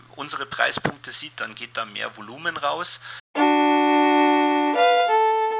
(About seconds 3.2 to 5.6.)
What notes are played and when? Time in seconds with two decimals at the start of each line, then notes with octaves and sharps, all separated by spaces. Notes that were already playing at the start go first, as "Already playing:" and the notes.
3.35 D4 F#4
4.75 B4 F5
5.08 A4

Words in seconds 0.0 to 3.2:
unsere Preispunkte sieht, dann geht da mehr Volumen raus.